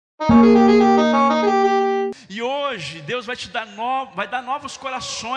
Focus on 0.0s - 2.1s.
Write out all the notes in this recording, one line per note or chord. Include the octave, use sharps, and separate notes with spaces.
D#4
A#3 C#4
G#4
G4
G#4
G4
D#4
C#4
D#4
G#4
G4
G4
G4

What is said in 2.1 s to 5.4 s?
E hoje Deus vai te dar novo, vai dar novos corações